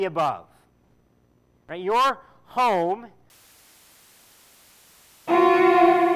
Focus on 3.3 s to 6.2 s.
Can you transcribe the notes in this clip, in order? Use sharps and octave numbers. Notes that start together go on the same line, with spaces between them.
F4 F#4